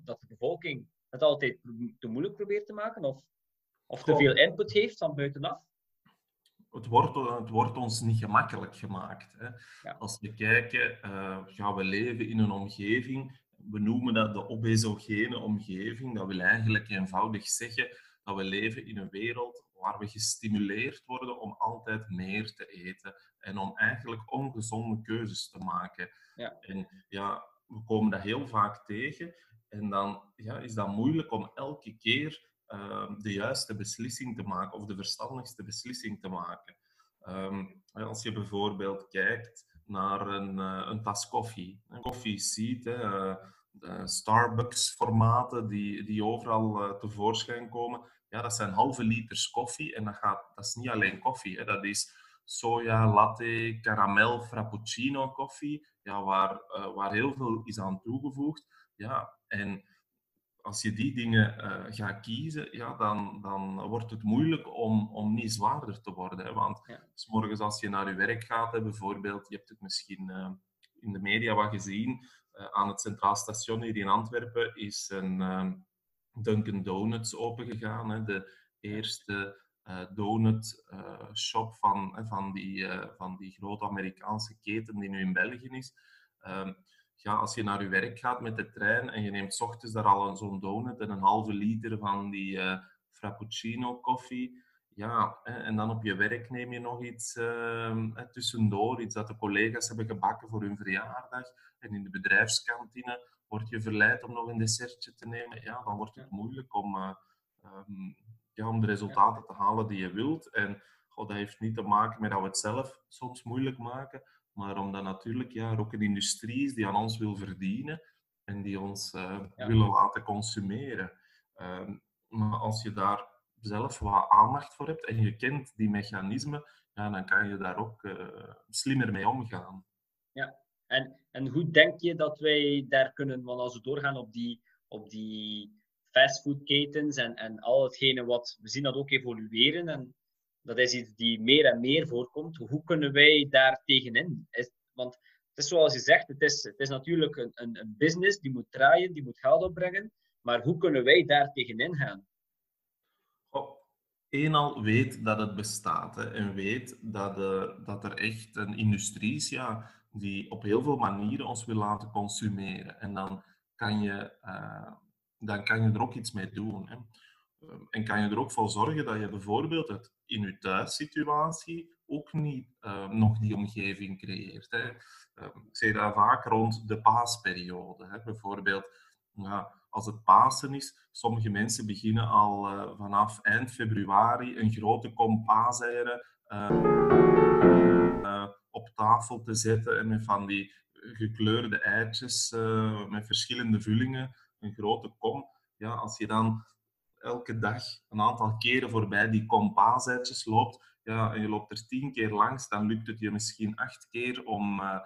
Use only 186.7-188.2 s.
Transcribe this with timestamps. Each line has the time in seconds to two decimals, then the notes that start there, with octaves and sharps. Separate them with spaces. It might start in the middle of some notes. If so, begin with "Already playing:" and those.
Already playing: D#2 D3 F3
186.84 G#4
186.98 G4
187.10 D#2 D3 F3 F#4
187.36 A4
187.61 B1 A#2 F3 A3 C4 A4